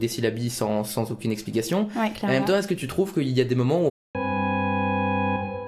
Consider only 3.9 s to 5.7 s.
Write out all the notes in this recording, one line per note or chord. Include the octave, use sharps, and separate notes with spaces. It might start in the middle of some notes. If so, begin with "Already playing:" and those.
G2 C4 B4 G#5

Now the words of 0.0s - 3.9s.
des syllabies sans, sans aucune explication. Ouais, En même temps, est-ce que tu trouves qu'il y a des moments où en